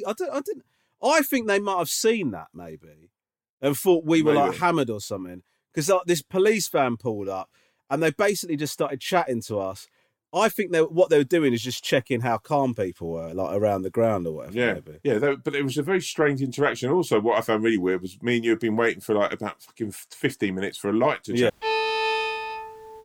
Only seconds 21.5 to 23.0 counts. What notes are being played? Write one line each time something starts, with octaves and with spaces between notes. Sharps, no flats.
A4 D#6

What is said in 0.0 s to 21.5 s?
I didn't, I didn't. I think they might have seen that maybe, and thought we were like hammered or something. Because like, this police van pulled up, and they basically just started chatting to us. I think they what they were doing is just checking how calm people were, like around the ground or whatever. Yeah, maybe. yeah, that, but it was a very strange interaction. Also, what I found really weird was me and you had been waiting for like about fucking fifteen minutes for a light to yeah.